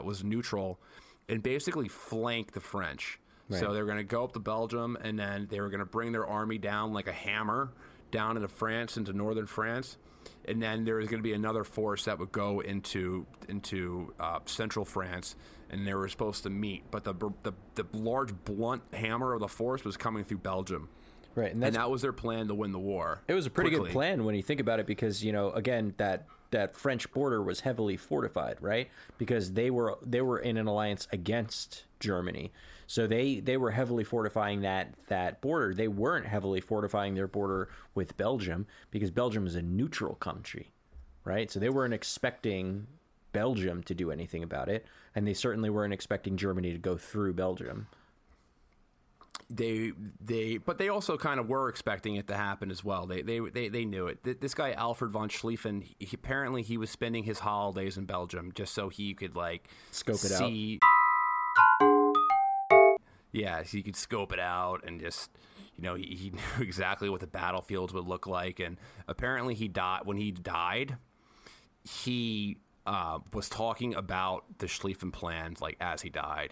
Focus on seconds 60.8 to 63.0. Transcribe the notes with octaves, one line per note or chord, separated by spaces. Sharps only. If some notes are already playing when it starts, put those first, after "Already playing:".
B5 C6 D#6 E6 B6
A5 B5 C6 F6 F#6
D4 G#4 F#5 C6
D#6
G5
G4 A4 E5 F5 G#5 C#7